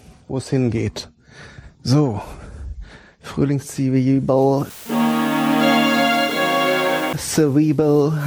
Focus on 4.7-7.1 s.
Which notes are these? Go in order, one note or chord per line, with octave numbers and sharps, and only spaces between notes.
D#3 A#3 C#4
C#5 F5
D#3 F#3 C4 C#5 F5